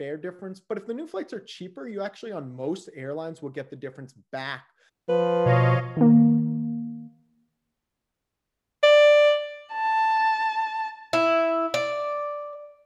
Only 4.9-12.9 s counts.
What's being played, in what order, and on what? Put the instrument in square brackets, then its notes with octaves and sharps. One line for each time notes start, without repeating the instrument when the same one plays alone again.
[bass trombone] F3 [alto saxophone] B4
[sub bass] B2 [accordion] C#5 D#5 F5
[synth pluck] D#3 A#3
[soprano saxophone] D5
[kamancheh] A5
[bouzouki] E4
D5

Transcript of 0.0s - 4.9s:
fare difference. But if the new flights are cheaper, you actually on most airlines will get the difference back